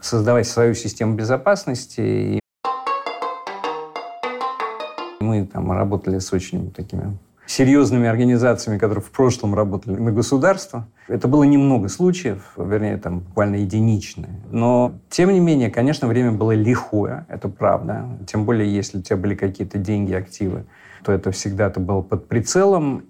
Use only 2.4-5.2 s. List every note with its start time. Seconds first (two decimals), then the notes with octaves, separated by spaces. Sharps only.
2.65 C4
2.87 C#5
3.06 F5
3.22 C5
3.47 G3
3.64 D#3
3.96 F5
4.23 B3
4.41 C4
4.60 A3
4.80 D#5
4.98 F4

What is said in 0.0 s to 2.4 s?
создавать свою систему безопасности, и